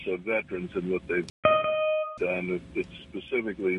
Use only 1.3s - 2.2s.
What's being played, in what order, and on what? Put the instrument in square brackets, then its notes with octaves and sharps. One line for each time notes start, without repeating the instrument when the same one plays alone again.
[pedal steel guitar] D#5
D#5